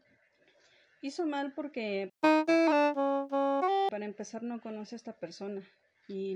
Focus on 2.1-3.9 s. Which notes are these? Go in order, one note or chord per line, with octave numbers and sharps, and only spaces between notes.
D#4
E4
D#4
D4
C#4
C#4
F#4
G4